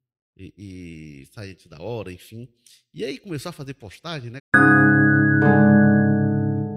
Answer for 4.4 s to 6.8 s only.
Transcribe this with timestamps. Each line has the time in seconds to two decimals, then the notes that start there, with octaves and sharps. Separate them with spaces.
4.54 G#2 C#3 D#6 F#6 G#6
5.42 D3 G#3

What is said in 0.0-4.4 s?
E, e antes da hora, enfim. E aí começou a fazer postagem, né?